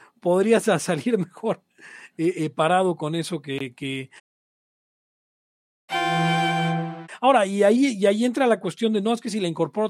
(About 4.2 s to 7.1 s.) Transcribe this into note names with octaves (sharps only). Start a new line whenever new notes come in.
E3 F4 G5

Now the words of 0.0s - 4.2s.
podrías salir mejor eh, eh, parado con eso que, que...